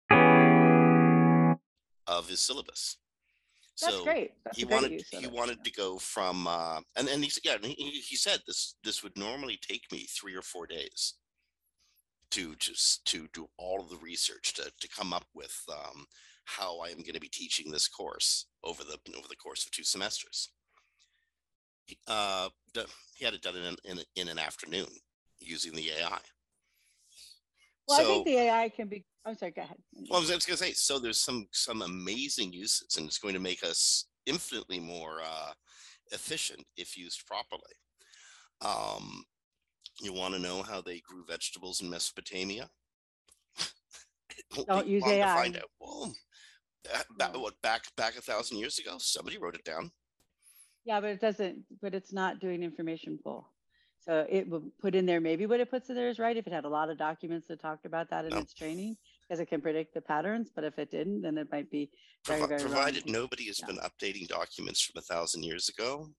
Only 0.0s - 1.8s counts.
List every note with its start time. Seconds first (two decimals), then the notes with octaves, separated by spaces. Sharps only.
0.11 E3 B3 C#4 G4 G#4